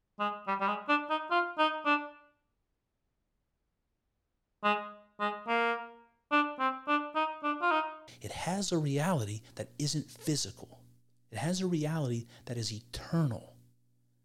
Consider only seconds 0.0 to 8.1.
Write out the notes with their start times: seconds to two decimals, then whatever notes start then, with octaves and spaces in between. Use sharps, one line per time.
0.20 G#3
0.48 G3
0.61 G3
0.68 G#3
0.89 D4
1.10 D#4
1.31 F4
1.59 D#4
1.86 D4
4.64 G#3
5.20 G#3
5.48 A#3
6.32 D4
6.59 C4
6.88 D4
7.16 D#4
7.43 D4
7.62 F4
7.71 D#4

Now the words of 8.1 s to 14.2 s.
It has a reality that isn't physical. It has a reality that is eternal.